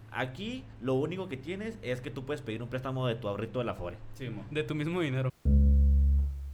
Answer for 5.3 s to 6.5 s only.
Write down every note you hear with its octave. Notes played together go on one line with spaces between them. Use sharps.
C#2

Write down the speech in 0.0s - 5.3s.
aquí lo único que tienes es que tú puedes pedir un préstamo de tu ahorrito del Afore. Sí, mo. De tu mismo dinero.